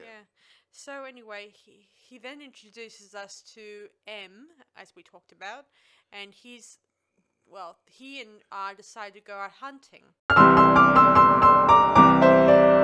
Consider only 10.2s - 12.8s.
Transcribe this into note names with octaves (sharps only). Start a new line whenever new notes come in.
F6
C2 C3 E3 C6 E6
C6 E6
D6 F6
C6 E6
C6 E6
C6 E6
A#5 D6
C2 C3 E3 A#5 D6
C5 E5
D5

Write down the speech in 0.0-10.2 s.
Yeah. So anyway, he he then introduces us to M, as we talked about, and he's well, he and I decide to go out hunting.